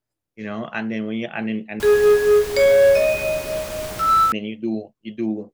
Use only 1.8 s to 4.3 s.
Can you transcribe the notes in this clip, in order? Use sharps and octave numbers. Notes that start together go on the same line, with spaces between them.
G#4
C#5
D#5
E6